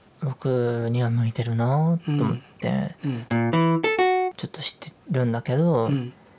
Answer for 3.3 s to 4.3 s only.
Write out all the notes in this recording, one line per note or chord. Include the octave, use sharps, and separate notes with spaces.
A#2
E3
A4
F#4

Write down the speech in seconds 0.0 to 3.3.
僕には向いてるなと思って、うん。